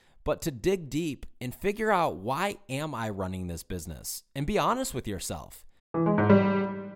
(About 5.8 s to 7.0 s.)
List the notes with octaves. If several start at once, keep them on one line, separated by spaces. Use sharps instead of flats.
E3
G#3
G#2
G3